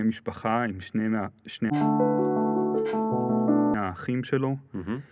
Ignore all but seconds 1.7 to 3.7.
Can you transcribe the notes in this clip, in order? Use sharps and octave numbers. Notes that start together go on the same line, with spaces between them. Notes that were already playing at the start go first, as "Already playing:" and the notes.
Already playing: D3
A3
B4
F#4
A3
F#4
A4
A3
B2
A3
D4